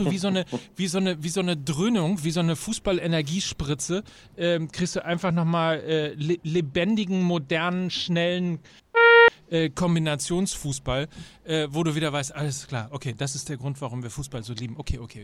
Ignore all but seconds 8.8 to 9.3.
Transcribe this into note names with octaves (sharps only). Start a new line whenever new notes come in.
A#4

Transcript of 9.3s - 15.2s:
äh, Kombinationsfußball, äh, wo du wieder weißt, alles klar, okay, das ist der Grund, warum wir Fußball so lieben. Okay, okay,